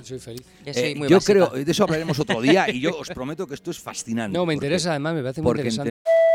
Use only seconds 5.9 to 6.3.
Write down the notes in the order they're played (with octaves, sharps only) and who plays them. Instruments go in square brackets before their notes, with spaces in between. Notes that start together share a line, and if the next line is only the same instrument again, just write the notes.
[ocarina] E5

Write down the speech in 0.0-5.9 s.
soy feliz. Yo soy Eh, muy yo básica. creo, de eso hablaremos otro día y yo os prometo que esto es fascinante. No, me porque- interesa, además, me parece muy Porque interesante.